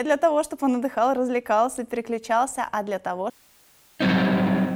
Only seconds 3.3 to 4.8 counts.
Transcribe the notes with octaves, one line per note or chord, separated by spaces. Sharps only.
F#3 G3 C4 D#4